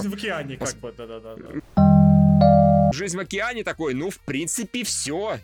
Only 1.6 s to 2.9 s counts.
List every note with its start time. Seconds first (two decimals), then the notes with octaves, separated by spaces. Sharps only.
1.77 F2 D#3 G3 D#5 G5
2.41 D5 F5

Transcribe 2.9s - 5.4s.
Жизнь в океане такой, ну, в принципе, все.